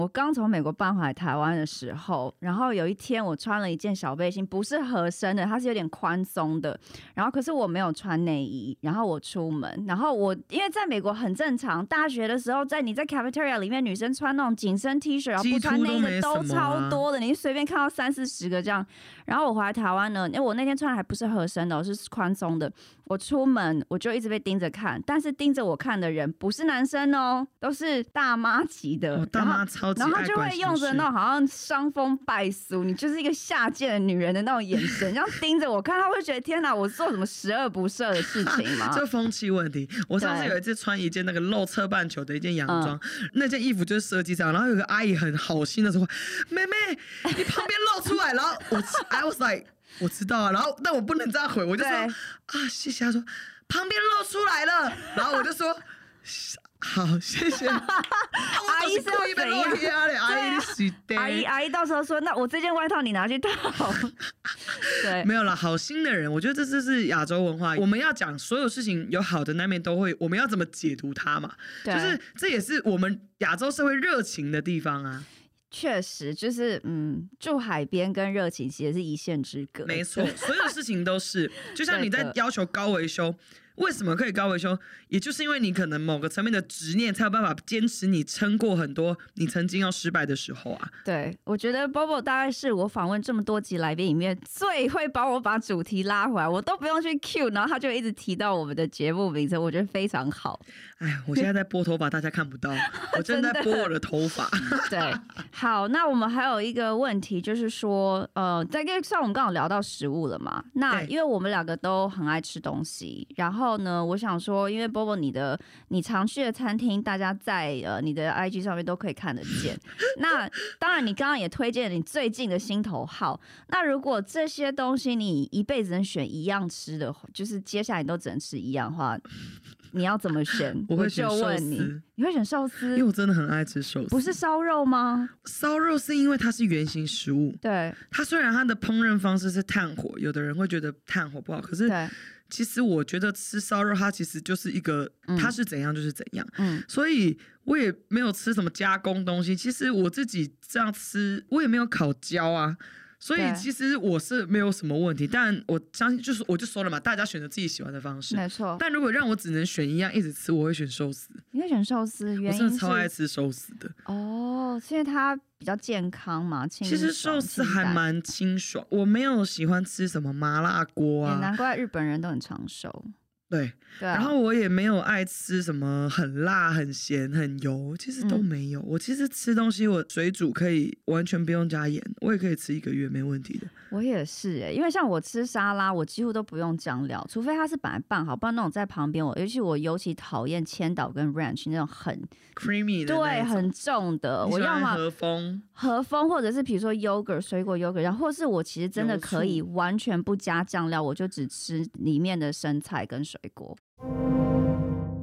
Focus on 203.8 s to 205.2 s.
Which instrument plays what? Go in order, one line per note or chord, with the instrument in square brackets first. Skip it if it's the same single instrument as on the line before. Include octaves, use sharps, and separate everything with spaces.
[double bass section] G1 C#2 D#3 E3 C4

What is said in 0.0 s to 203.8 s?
我刚从美国搬回来台湾的时候，然后有一天我穿了一件小背心，不是合身的，它是有点宽松的。然后可是我没有穿内衣，然后我出门，然后我因为在美国很正常，大学的时候在你在 cafeteria 里面，女生穿那种紧身 T 恤，然后不穿内衣的都超多的，你随便看到三四十个这样。然后我回来台湾呢，因为我那天穿的还不是合身的，我是宽松的。我出门我就一直被盯着看，但是盯着我看的人不是男生哦，都是。大妈级的，哦、大妈超级，然后就会用着那种好像伤风败俗，你就是一个下贱的女人的那种眼神，这样盯着我看，他会觉得天哪，我做什么十恶不赦的事情吗？这风气问题。我上次有一次穿一件那个露侧半球的一件洋装，嗯、那件衣服就是设计这样，然后有个阿姨很好心的说：“妹妹，你旁边露出来。”然后我 I was like，我知道啊，然后但我不能这样回，我就说啊谢谢。他说旁边露出来了，然后我就说。好，谢谢。阿姨是！阿姨的阿姨阿姨到时候说：“那我这件外套你拿去套。”对，没有了。好心的人，我觉得这就是亚洲文化。我们要讲所有事情有好的那面都会，我们要怎么解读它嘛？就是这也是我们亚洲社会热情的地方啊。确实，就是嗯，住海边跟热情其实是一线之隔。没错，所有事情都是， 就像你在要求高维修。为什么可以高维修？也就是因为你可能某个层面的执念，才有办法坚持你撑过很多你曾经要失败的时候啊。对，我觉得 Bobo 大概是我访问这么多集来宾里面最会帮我把主题拉回来，我都不用去 cue，然后他就一直提到我们的节目名称，我觉得非常好。哎，我现在在拨头发，大家看不到，我正在拨我的头发。对，好，那我们还有一个问题，就是说，呃，在跟上我们刚好聊到食物了嘛？那因为我们两个都很爱吃东西，然后。后呢，我想说，因为 Bobo 你的你常去的餐厅，大家在呃你的 IG 上面都可以看得见。那当然，你刚刚也推荐你最近的心头好。那如果这些东西你一辈子能选一样吃的话，就是接下来你都只能吃一样的话，你要怎么选？我会选寿司。你，你会选寿司？因为我真的很爱吃寿司。不是烧肉吗？烧肉是因为它是圆形食物。对。它虽然它的烹饪方式是炭火，有的人会觉得炭火不好，可是。对其实我觉得吃烧肉，它其实就是一个，它是怎样就是怎样，嗯，所以我也没有吃什么加工东西。其实我自己这样吃，我也没有烤焦啊。所以其实我是没有什么问题，但我相信就是我就说了嘛，大家选择自己喜欢的方式，没错。但如果让我只能选一样一直吃，我会选寿司。你会选寿司？原因是我真的超爱吃寿司的哦，因为它比较健康嘛。其实寿司还蛮清爽，我没有喜欢吃什么麻辣锅啊，难怪日本人都很长寿。对，对啊、然后我也没有爱吃什么很辣、很咸、很油，其实都没有。嗯、我其实吃东西，我水煮可以完全不用加盐，我也可以吃一个月没问题的。我也是哎，因为像我吃沙拉，我几乎都不用酱料，除非它是本来拌好，不然那种在旁边，我尤其我尤其讨厌千岛跟 ranch 那种很 creamy 的，对，很重的。我要么和风，和风，或者是比如说 yogurt 水果 yogurt，然后或是我其实真的可以完全不加酱料，我就只吃里面的生菜跟水果。